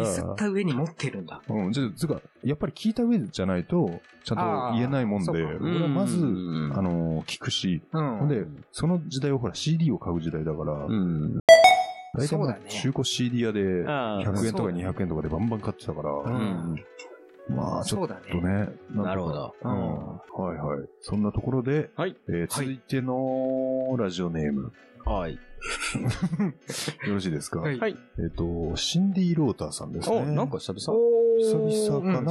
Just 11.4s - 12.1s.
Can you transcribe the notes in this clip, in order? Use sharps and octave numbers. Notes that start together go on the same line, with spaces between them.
E5
F#5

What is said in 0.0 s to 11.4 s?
すごいった上に持ってるんだ。うん、じゃあ、つうか、やっぱり聞いた上じゃないと、ちゃんと言えないもんで、俺はまず、うんあの、聞くし、うん。ほんで、その時代はほら CD を買う時代だから、うん。